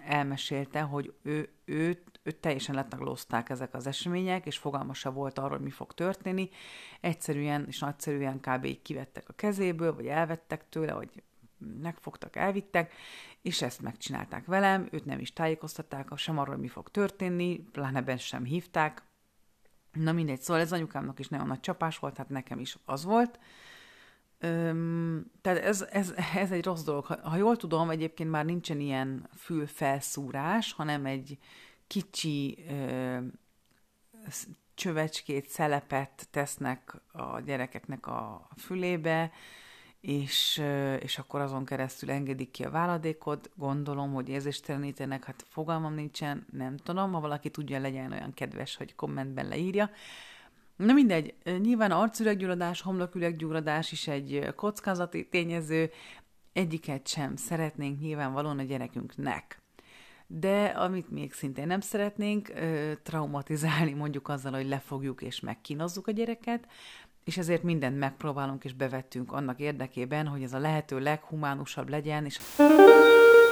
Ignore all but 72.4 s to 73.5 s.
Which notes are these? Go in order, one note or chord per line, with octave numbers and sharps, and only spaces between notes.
D4
D#4
G4
A#4
A#4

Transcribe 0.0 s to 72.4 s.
elmesélte, hogy ő, őt, őt teljesen letaglózták ezek az események, és fogalma se volt arról, hogy mi fog történni. Egyszerűen és nagyszerűen kb. így kivettek a kezéből, vagy elvettek tőle, vagy megfogtak, elvittek, és ezt megcsinálták velem, őt nem is tájékoztatták sem arról, mi fog történni, pláne ben sem hívták. Na mindegy, szóval ez anyukámnak is nagyon nagy csapás volt, hát nekem is az volt. Öm, tehát ez, ez, ez egy rossz dolog. Ha, ha jól tudom, egyébként már nincsen ilyen fülfelszúrás, hanem egy kicsi ö, csövecskét, szelepet tesznek a gyerekeknek a fülébe, és, és akkor azon keresztül engedik ki a váladékot, gondolom, hogy érzéstelenítenek, hát fogalmam nincsen, nem tudom, ha valaki tudja, legyen olyan kedves, hogy kommentben leírja. Na mindegy, nyilván arcüreggyulladás, homloküreggyulladás is egy kockázati tényező, egyiket sem szeretnénk nyilvánvalóan a gyerekünknek. De amit még szintén nem szeretnénk, traumatizálni mondjuk azzal, hogy lefogjuk és megkínozzuk a gyereket, és ezért mindent megpróbálunk és bevettünk annak érdekében, hogy ez a lehető leghumánusabb legyen, és